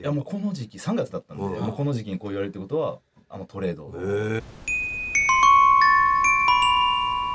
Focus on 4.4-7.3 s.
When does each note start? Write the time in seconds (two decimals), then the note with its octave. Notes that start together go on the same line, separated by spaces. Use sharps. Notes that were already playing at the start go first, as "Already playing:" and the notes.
4.68 D#7
5.15 C#7
5.29 C6
5.43 C#6
5.82 A6
6.24 D7
6.48 B5
6.62 F7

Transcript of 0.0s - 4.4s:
いう。いやもうこの時期3月だったんで、うん。もうこの時期にこう言われるってことはあのトレード。